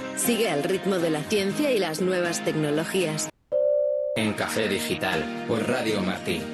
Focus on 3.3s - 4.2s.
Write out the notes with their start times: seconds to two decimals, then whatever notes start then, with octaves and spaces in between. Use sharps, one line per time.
3.52 C5 D5